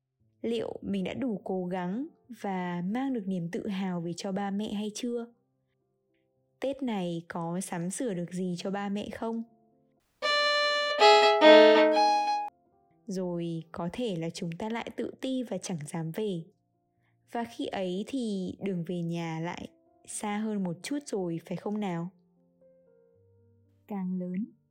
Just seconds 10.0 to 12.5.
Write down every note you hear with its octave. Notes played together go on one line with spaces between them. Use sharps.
D5
G#4 E5
A3 D#4
G#5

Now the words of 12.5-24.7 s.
Rồi có thể là chúng ta lại tự ti và chẳng dám về. Và khi ấy thì đường về nhà lại xa hơn một chút rồi, phải không nào? Càng lớn,